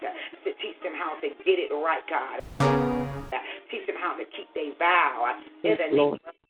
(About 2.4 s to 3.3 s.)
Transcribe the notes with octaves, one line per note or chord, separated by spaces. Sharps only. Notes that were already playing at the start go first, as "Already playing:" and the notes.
C#3 B3 G#4 A#4 D6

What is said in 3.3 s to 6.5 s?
Uh, teach them how to keep their vow uh, in the name of